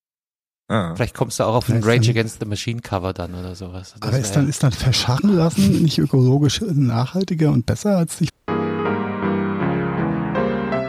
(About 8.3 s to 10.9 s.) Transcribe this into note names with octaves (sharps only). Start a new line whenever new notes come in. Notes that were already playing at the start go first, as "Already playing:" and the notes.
G2 E3 A#3 G#4
G#4
G#2 G3 A#3 A#4
G2 E3 G3 A#3
C#2 C#3 F3
E2 C#3 E3 G#3
C#2 C#3 G3 A#3 C5
C3 E5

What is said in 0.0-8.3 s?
Ah. Vielleicht kommst du auch auf ein Rage Against the Machine Cover dann oder sowas. Das aber ist dann, ist dann verscharren lassen nicht ökologisch nachhaltiger und besser, als sich